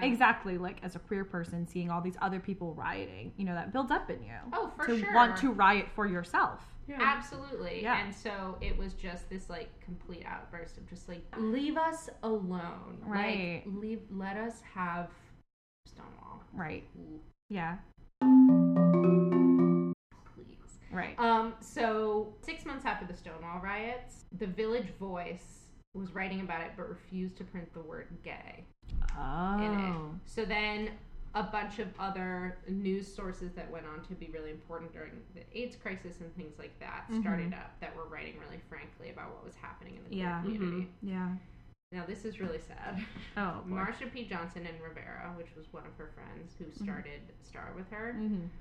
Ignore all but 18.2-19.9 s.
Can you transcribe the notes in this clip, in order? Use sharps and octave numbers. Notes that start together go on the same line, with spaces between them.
C4
F3
F3
F4
F3 F#4
C4 F4
F3 F4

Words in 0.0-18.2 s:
exactly like as a queer person seeing all these other people rioting. You know that builds up in you Oh, for to sure. want to riot for yourself. Absolutely. Yeah. And so it was just this like complete outburst of just like leave us alone. Right. Like leave let us have Stonewall. Right. Yeah.